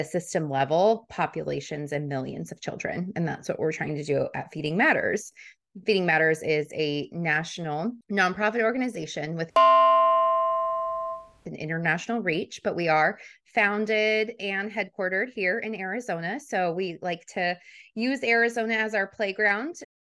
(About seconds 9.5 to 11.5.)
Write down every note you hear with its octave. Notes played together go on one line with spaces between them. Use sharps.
E5 C6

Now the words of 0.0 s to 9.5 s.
system level populations and millions of children. And that's what we're trying to do at Feeding Matters. Feeding Matters is a national nonprofit organization with